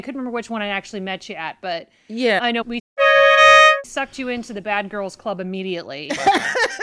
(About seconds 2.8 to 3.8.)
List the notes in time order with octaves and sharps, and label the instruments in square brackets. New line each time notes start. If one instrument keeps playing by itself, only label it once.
[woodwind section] C#5 [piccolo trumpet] D#5
[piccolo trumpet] D#5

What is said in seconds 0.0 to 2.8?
I couldn't remember which one I actually met you at, but yeah, I know we